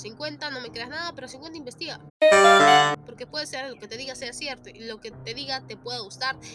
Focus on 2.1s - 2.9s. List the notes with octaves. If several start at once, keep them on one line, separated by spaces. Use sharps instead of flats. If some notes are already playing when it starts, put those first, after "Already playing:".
D#5
G3
F5
D3
F#5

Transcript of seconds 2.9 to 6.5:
Porque puede ser lo que te diga sea cierto y lo que te diga te pueda gustar